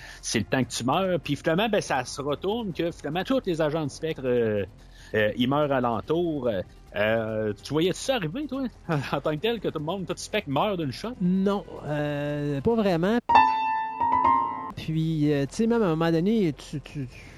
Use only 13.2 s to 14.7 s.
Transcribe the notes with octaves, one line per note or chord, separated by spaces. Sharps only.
A#5
A5 B5
A#5
B5
A#5 C6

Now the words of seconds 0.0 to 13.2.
c'est le temps que tu meurs. Puis finalement, ben, ça se retourne que finalement, tous les agents de spectre, euh, euh, ils meurent alentour. Tu voyais ça arriver, toi, en tant que tel, que tout le monde, tout spectre meurt d'une shot? Non, euh, pas vraiment.